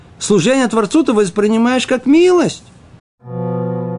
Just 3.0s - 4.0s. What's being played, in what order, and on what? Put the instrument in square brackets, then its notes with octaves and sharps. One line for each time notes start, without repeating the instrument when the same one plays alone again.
[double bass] B2 F3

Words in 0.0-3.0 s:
служение Творцу ты воспринимаешь как милость.